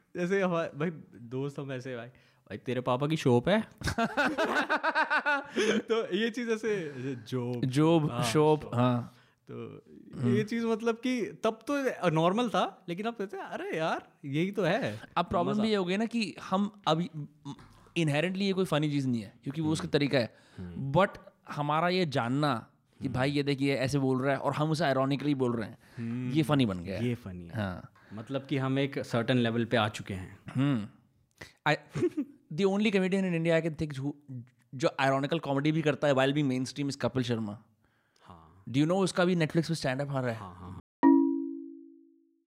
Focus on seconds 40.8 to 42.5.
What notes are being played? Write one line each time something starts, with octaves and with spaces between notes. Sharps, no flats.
C#4 E4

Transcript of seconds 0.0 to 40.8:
जैसे हमारे भाई दोस्त हम ऐसे भाई भाई तेरे पापा की शॉप है? तो ये चीज़ ऐसे जॉब जोब शोप हाँ। तो ये चीज़ मतलब कि तब तो नॉर्मल था लेकिन अब कहते हैं अरे यार यही तो है। अब प्रॉब्लम भी ये हो गई ना कि हम अभी इनहेरेंटली ये कोई फनी चीज़ नहीं है क्योंकि वो उसका तरीका है। बट हमारा ये जानना कि भाई ये देखिए ऐसे बोल रहा है और हम उसे आयरॉनिकली बोल रहे हैं ये फनी बन गया ये फनी है। हाँ। मतलब कि हम एक सर्टन लेवल पे आ चुके हैं। हम्म। The only comedian in India I can think जो आयरॉनिकल कॉमेडी भी करता है while be mainstream is Kapil Sharma do you know उसका भी नेटफ्लिक्स पे स्टैंड अप आ रहा है?